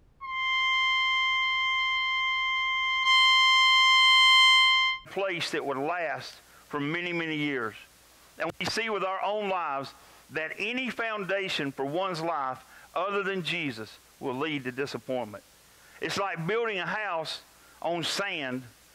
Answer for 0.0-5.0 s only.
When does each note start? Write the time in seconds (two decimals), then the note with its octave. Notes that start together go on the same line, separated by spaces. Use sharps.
0.23 C6
3.05 C6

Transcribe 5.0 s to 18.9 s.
place that would last for many, many years. And we see with our own lives that any foundation for one's life other than Jesus will lead to disappointment. It's like building a house on sand